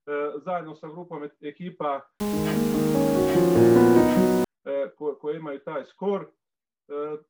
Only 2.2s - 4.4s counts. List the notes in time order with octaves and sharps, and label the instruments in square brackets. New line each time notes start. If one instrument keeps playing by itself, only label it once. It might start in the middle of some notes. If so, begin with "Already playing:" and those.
Already playing: [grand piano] G#3
D#3
A#3
D#3
C#4
F#4
F3
A#2
B3
D#4
F#3